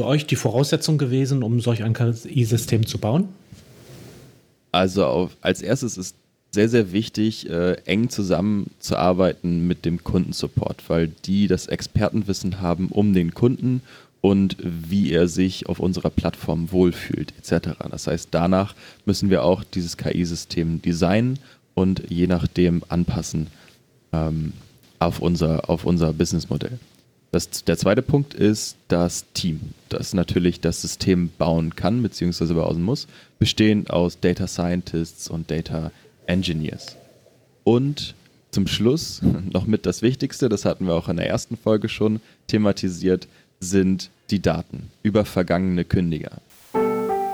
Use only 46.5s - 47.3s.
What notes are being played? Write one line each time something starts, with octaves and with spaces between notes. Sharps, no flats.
B2 G3 A4
G4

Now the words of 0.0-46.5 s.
euch die Voraussetzungen gewesen, um solch ein KI-System zu bauen? Also auf, als erstes ist sehr, sehr wichtig, äh, eng zusammenzuarbeiten mit dem Kundensupport, weil die das Expertenwissen haben um den Kunden und wie er sich auf unserer Plattform wohlfühlt etc. Das heißt, danach müssen wir auch dieses KI-System designen und je nachdem anpassen ähm, auf unser, auf unser Businessmodell. Das, der zweite Punkt ist das Team, das natürlich das System bauen kann bzw. bauen muss, bestehend aus Data Scientists und Data Engineers. Und zum Schluss noch mit das Wichtigste, das hatten wir auch in der ersten Folge schon thematisiert, sind die Daten über vergangene Kündiger.